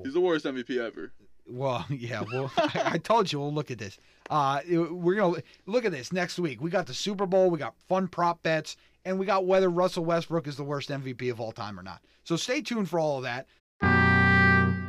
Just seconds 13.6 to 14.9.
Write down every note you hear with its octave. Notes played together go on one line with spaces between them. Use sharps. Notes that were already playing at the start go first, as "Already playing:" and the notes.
F#2 B2 G4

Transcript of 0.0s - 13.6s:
He's the worst MVP ever. Well, yeah. Well, I, I told you. We'll look at this. Uh, we're gonna look at this next week. We got the Super Bowl. We got fun prop bets, and we got whether Russell Westbrook is the worst MVP of all time or not. So stay tuned for all of that.